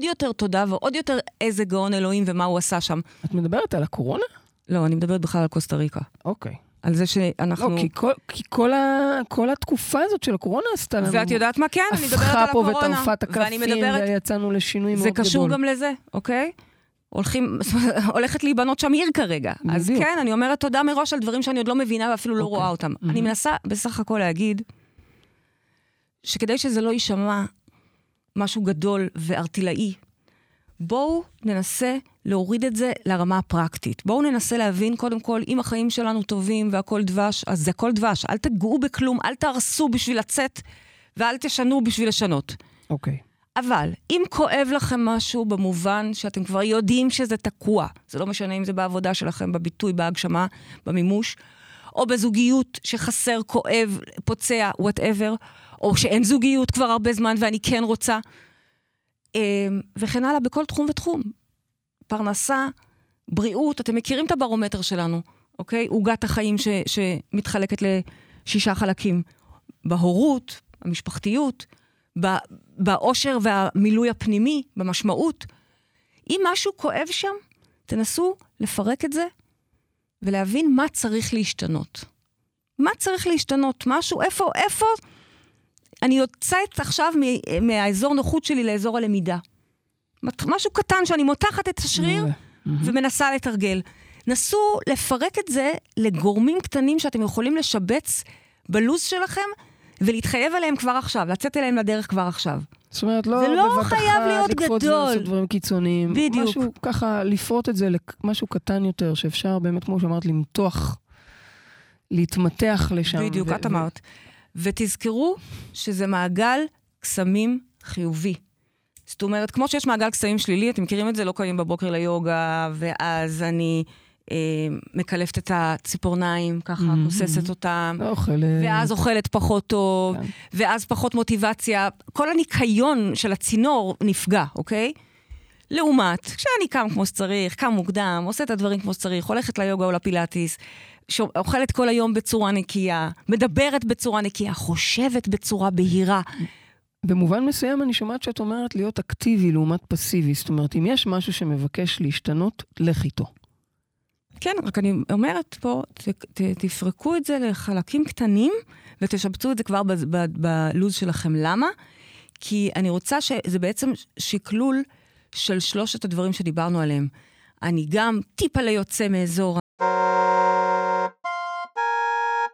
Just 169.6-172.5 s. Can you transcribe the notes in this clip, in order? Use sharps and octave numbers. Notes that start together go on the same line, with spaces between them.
F#3 A#4 C5
F5 C6
A#4 G#5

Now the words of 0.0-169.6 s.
יותר תודה ועוד יותר איזה גאון אלוהים ומה הוא עשה שם. את מדברת על הקורונה? לא, אני מדברת בכלל על קוסטה ריקה. אוקיי. על זה שאנחנו... לא, כי, כל, כי כל, ה, כל התקופה הזאת של הקורונה עשתה לנו... ואת יודעת מה כן? אני מדברת הפכה על פה הקורונה. וטרפה את הקלפים, מדברת ויצאנו לשינוי זה מאוד גדול. קשור גם לזה, אוקיי? הולכים, הולכת להיבנות שם עיר כרגע. אז בדיוק. כן, אני אומרת תודה מראש על דברים שאני עוד לא מבינה ואפילו לא אוקיי. רואה אותם. אני מנסה בסך הכל להגיד, שכדי שזה לא יישמע משהו גדול וארטילאי, בואו ננסה להוריד את זה לרמה הפרקטית. בואו ננסה להבין, קודם כל, אם החיים שלנו טובים והכל דבש, אז זה הכל דבש. אל תגעו בכלום, אל תהרסו בשביל לצאת, ואל תשנו בשביל לשנות. אוקיי. אבל אם כואב לכם משהו במובן שאתם כבר יודעים שזה תקוע, זה לא משנה אם זה בעבודה שלכם, בביטוי, בהגשמה, במימוש, או בזוגיות שחסר, כואב, פוצע, וואטאבר, או שאין זוגיות כבר הרבה זמן ואני כן רוצה, וכן הלאה, בכל תחום ותחום. פרנסה, בריאות, אתם מכירים את הברומטר שלנו, אוקיי? עוגת החיים ש, שמתחלקת לשישה חלקים. בהורות, המשפחתיות, ב- באושר והמילוי הפנימי, במשמעות. אם משהו כואב שם, תנסו לפרק את זה ולהבין מה צריך להשתנות. מה צריך להשתנות? משהו, איפה, איפה? אני יוצאת עכשיו מהאזור נוחות שלי לאזור הלמידה. משהו קטן שאני מותחת את השריר. ומנסה לתרגל. נסו לפרק את זה לגורמים קטנים שאתם יכולים לשבץ בלו"ז שלכם ולהתחייב עליהם כבר עכשיו, לצאת אליהם לדרך כבר עכשיו. זאת אומרת, לא זה לא בבת חייב אחת להיות לקפוץ. ולעשות דברים קיצוניים. בדיוק. משהו ככה, לפרוט את זה למשהו קטן יותר, שאפשר באמת, כמו שאמרת, למתוח, להתמתח לשם. בדיוק, את אמרת. ותזכרו שזה מעגל קסמים חיובי. זאת אומרת, כמו שיש מעגל קסמים שלילי, אתם מכירים את זה? לא קמים בבוקר ליוגה, ואז אני אה, מקלפת את הציפורניים, ככה. כוססת אותם. לא אוכל... אה, ואז אוכלת פחות טוב, כן. ואז פחות מוטיבציה. כל הניקיון של הצינור נפגע, אוקיי? לעומת, כשאני קם כמו שצריך, קם מוקדם, עושה את הדברים כמו שצריך, הולכת ליוגה או לפילאטיס, ש- אוכלת כל היום בצורה נקייה, מדברת בצורה נקייה, חושבת בצורה בהירה. במובן מסוים אני שומעת שאת אומרת להיות אקטיבי לעומת פסיבי. זאת אומרת, אם יש משהו שמבקש להשתנות, לך איתו. כן, רק אני אומרת פה, ת, ת, תפרקו את זה לחלקים קטנים ותשבצו את זה כבר בלו"ז שלכם. למה? כי אני רוצה שזה בעצם שקלול של שלושת הדברים שדיברנו עליהם. אני גם טיפה ליוצא מאזור